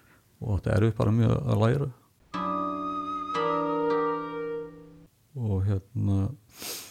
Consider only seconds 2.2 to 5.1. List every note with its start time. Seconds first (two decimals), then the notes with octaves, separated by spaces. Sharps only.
2.34 F#2 D4 E4 D#6
3.34 E3 D4 A#4 B5
3.90 G4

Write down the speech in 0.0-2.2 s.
og átti erfitt bara mjög að læra.